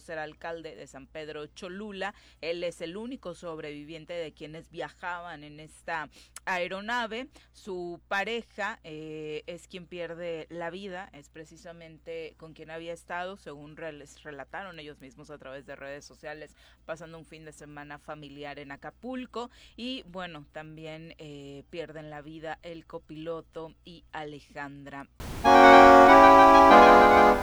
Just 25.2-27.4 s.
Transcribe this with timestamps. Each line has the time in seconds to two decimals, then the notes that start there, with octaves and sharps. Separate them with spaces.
25.44 A#3 C#4 F#4 G#5
25.54 G5
25.63 F#5
25.72 G5
26.07 C#4 E4 G4 F#5
26.23 G5
26.38 G5
26.54 G#5
26.70 G#3 B3 D4 F4 G#4 G5
26.81 G#5
26.85 G5
27.01 G5
27.10 F#5
27.16 G5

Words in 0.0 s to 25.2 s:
ser alcalde de San Pedro Cholula. Él es el único sobreviviente de quienes viajaban en esta aeronave. Su pareja eh, es quien pierde la vida, es precisamente con quien había estado, según les relataron ellos mismos a través de redes sociales, pasando un fin de semana familiar en Acapulco. Y bueno, también eh, pierden la vida el copiloto y Alejandra